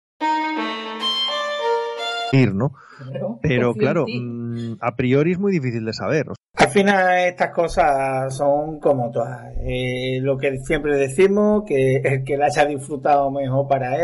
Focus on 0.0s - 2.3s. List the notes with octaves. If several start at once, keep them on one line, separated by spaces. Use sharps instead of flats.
D#4
A3
C6
D5
A#4
F5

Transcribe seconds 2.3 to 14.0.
ir, ¿no? Pero, claro, mm, a priori es muy difícil de saber. Al final estas cosas son como todas. Eh, lo que siempre decimos, que el que la haya disfrutado mejor para